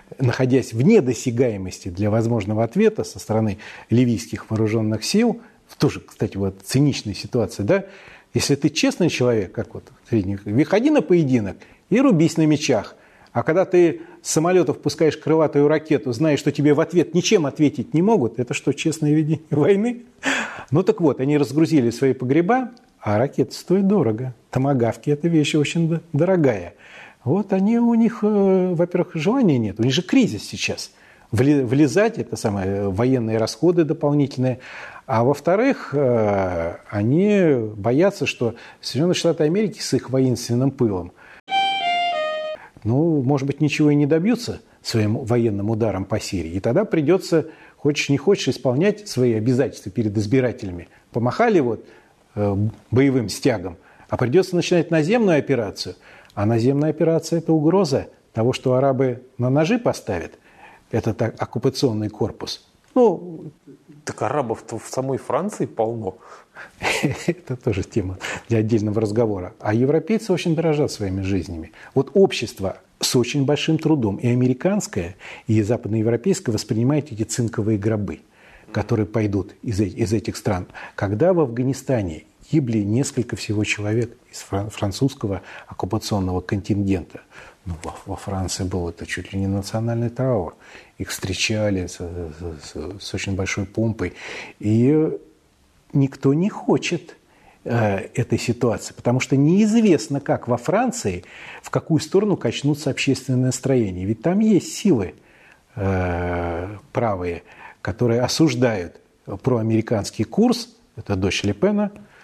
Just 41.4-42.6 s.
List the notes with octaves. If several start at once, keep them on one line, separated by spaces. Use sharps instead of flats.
G5
F5
D#5